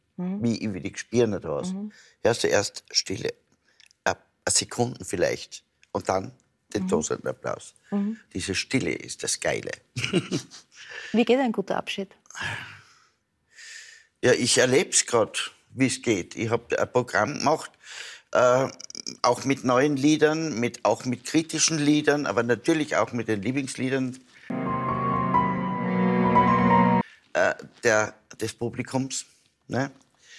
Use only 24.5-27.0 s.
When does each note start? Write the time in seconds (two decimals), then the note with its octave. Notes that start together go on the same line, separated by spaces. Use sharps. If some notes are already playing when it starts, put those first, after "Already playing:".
Already playing: C3 D#3 F#3 A#3
24.66 C6
24.88 C#6
25.12 C6
25.34 B5
25.79 B2 F#3 A#3
26.24 B5
26.35 B5
26.47 C6
26.59 C6
26.70 A#5